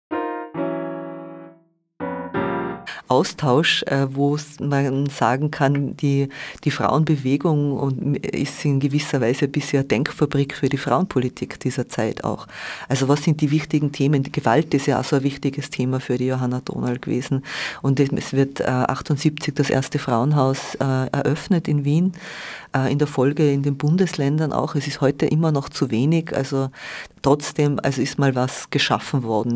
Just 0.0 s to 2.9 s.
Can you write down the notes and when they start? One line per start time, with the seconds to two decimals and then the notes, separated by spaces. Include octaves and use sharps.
0.11 D#4 F4 A#4 C5
0.54 E3 F#3 C#4 E4
2.00 F2 B3 C#4
2.34 C#2 A#2 C#3 F3 G3